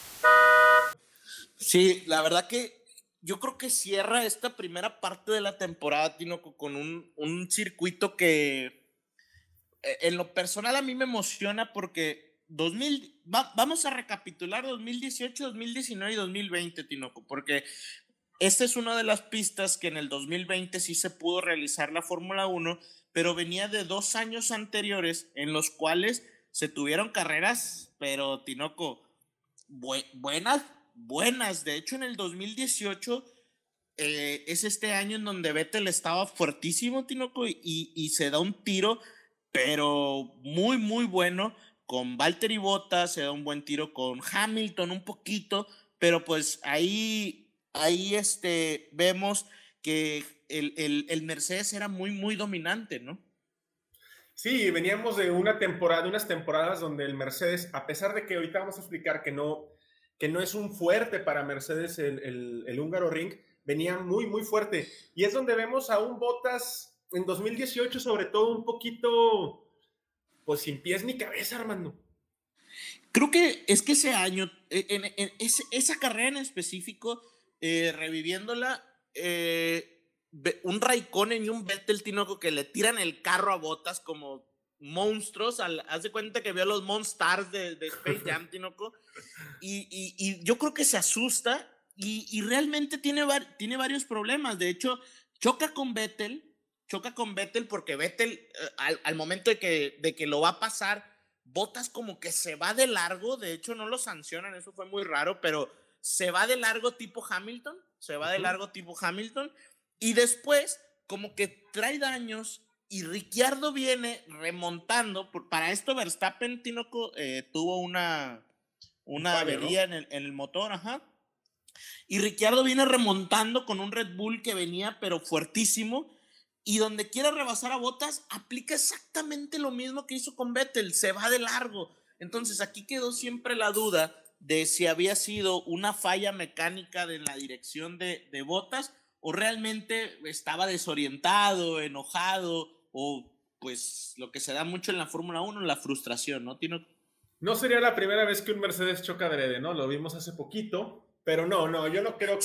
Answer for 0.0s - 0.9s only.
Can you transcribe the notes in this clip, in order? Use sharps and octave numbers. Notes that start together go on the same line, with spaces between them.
B4 D#5